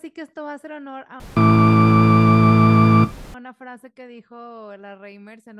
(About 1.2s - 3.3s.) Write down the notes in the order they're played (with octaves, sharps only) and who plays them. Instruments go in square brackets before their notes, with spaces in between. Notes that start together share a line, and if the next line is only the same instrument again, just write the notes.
[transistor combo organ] A2 E3 D6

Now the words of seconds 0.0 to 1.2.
sí que esto va a hacer honor a